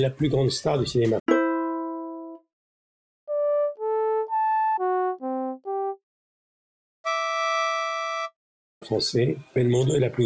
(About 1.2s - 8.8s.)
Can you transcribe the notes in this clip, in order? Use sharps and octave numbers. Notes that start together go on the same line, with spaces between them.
E4 C5
D5
A4
A5
F#4
C4
G4
E5 D6